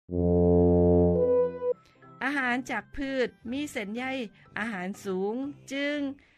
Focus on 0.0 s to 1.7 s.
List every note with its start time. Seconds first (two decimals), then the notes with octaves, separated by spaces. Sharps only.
0.11 F2
1.16 B4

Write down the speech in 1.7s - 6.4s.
อาหารจากพืชมีเส้นใยอาหารสูงจึง